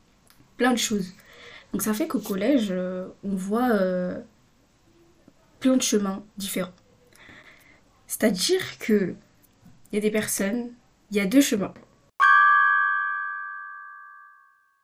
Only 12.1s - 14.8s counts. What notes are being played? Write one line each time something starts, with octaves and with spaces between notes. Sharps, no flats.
C#6 D6 G6 G#6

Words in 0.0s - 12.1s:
Plein de choses. Donc ça fait qu'au collège, euh, on voit euh, plein de chemins différents. C'est-à-dire que il y a des personnes, il y a deux chemins.